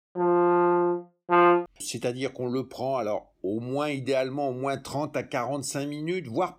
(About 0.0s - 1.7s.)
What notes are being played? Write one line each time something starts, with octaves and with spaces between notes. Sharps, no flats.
F3
F3